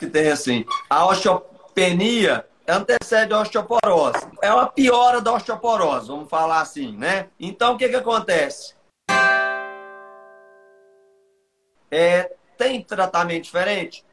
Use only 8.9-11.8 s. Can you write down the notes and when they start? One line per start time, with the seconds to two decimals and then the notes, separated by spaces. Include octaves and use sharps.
9.09 G4 C5 D5 E5 G5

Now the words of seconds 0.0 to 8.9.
que tem assim. A osteopenia antecede a osteoporose. É uma piora da osteoporose, vamos falar assim, né? Então, o que que acontece?